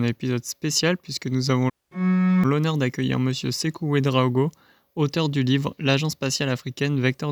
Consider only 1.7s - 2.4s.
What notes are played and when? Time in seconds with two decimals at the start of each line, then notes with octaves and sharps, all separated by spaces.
1.95 F#3